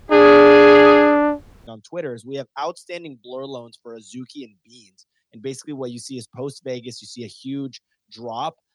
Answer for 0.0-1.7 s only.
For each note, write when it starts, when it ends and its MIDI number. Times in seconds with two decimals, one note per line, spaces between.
0.12 1.33 62
0.12 1.15 68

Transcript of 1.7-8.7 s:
on Twitter is we have outstanding blur loans for Azuki and Beans. And basically, what you see is post Vegas, you see a huge drop